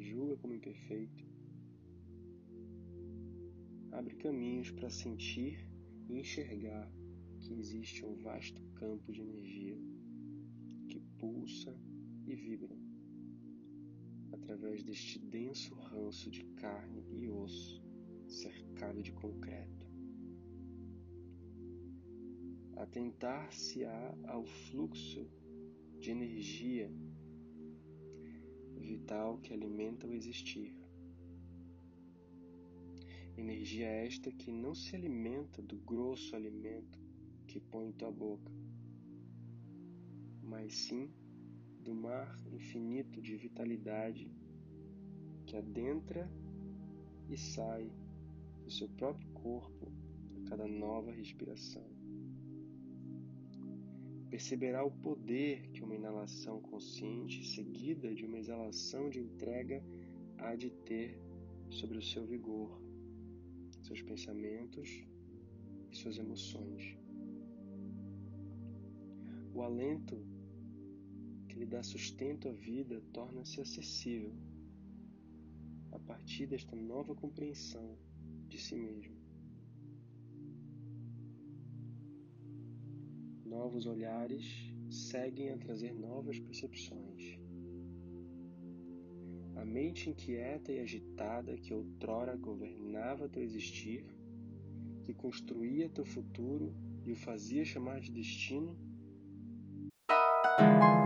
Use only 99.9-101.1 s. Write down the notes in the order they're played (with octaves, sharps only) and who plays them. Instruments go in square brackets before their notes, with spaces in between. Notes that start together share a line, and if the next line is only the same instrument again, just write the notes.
[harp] A#4 D#5 E5 F#5 B5 D#6
F#5
D3 E3 F3 G#3 E4
G#5 C6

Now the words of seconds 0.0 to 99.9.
julga como imperfeito, abre caminhos para sentir e enxergar que existe um vasto campo de energia que pulsa e vibra através deste denso ranço de carne e osso cercado de concreto. Atentar-se-á ao fluxo de energia vital que alimenta o existir. Energia esta que não se alimenta do grosso alimento que põe em tua boca, mas sim do mar infinito de vitalidade que adentra e sai do seu próprio corpo a cada nova respiração. Perceberá o poder que uma inalação consciente seguida de uma exalação de entrega há de ter sobre o seu vigor, seus pensamentos e suas emoções. O alento que lhe dá sustento à vida torna-se acessível a partir desta nova compreensão de si mesmo. Novos olhares seguem a trazer novas percepções. A mente inquieta e agitada que outrora governava teu existir, que construía teu futuro e o fazia chamar de destino,